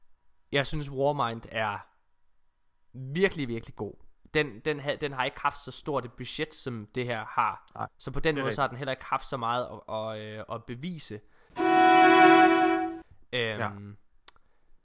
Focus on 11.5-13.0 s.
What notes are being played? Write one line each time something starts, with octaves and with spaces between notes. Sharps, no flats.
E4 F#4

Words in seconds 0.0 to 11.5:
jeg synes Warmind er virkelig, virkelig god. Den, den, ha, den har ikke haft så stort et budget, som det her har. Nej, så på den måde, så har den heller ikke haft så meget at, at, øh, at bevise.